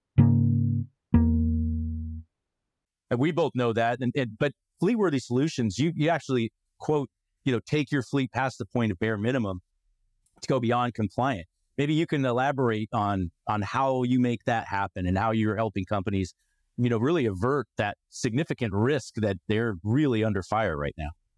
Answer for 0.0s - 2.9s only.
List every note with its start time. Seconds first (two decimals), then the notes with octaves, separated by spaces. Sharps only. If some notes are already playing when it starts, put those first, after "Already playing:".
0.18 G#2 C#3 A#3
1.14 E2 A#3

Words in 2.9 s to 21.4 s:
we both know that. And, and, but Fleetworthy Solutions, you, you actually quote, you know, take your fleet past the point of bare minimum to go beyond compliant. Maybe you can elaborate on on how you make that happen and how you're helping companies, you know, really avert that significant risk that they're really under fire right now.